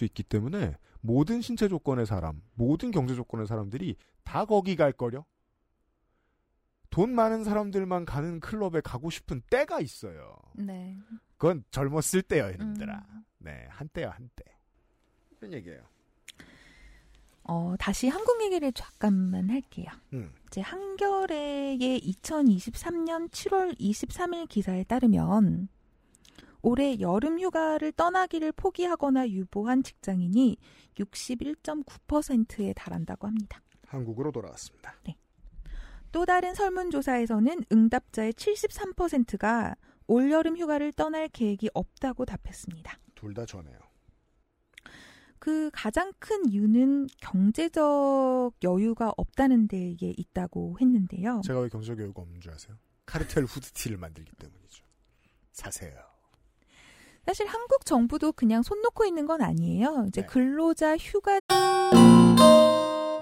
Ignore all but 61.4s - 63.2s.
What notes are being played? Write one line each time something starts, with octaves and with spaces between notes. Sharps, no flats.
F#4 G5
A#1 C4 B5
D#4 C5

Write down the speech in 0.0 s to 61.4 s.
있기 때문에 모든 신체 조건의 사람, 모든 경제 조건의 사람들이 다 거기 갈 거려? 돈 많은 사람들만 가는 클럽에 가고 싶은 때가 있어요. 네. 그건 젊었을 때요, 이놈들아. 네, 한때요, 한때. 이런 얘기예요. 어, 다시 한국 얘기를 잠깐만 할게요. 음. 이제 한겨레의 2023년 7월 23일 기사에 따르면 올해 여름 휴가를 떠나기를 포기하거나 유보한 직장인이 61.9%에 달한다고 합니다. 한국으로 돌아왔습니다. 또 다른 설문조사에서는 응답자의 73%가 올여름 휴가를 떠날 계획이 없다고 답했습니다. 둘다 전해요. 그 가장 큰 이유는 경제적 여유가 없다는 데에 있다고 했는데요. 제가 왜 경제적 여유가 없는 줄 아세요? 카르텔 후드티를 만들기 때문이죠. 사세요. 사실 한국 정부도 그냥 손 놓고 있는 건 아니에요. 이제 근로자 휴가